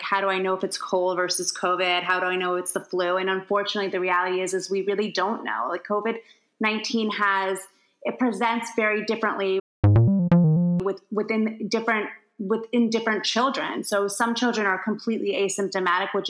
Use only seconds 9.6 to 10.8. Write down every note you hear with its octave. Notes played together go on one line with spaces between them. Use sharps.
G#2
A#2
G3
F3
F3
D#3
F3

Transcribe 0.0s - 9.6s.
how do I know if it's cold versus COVID? How do I know it's the flu? And unfortunately, the reality is is we really don't know. Like COVID nineteen has it presents very differently